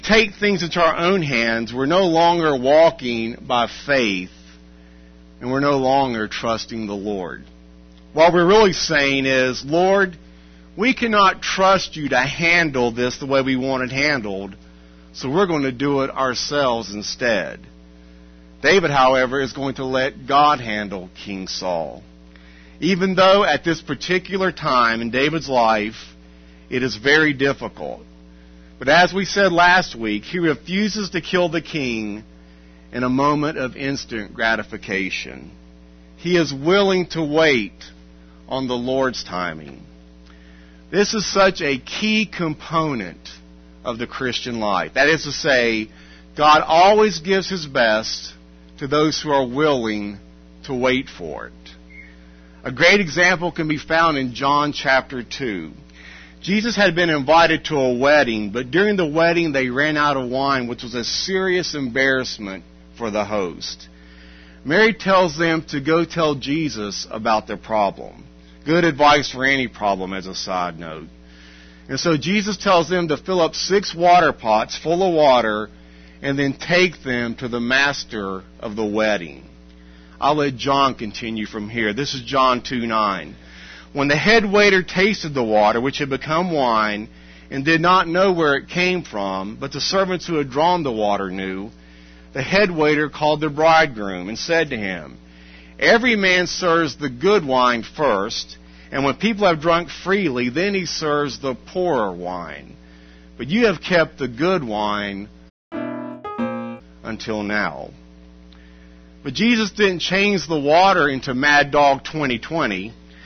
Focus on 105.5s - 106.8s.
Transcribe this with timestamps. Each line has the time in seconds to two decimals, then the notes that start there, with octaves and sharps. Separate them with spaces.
105.72 B2 D4 E4
106.24 G#4
106.38 A#2 C5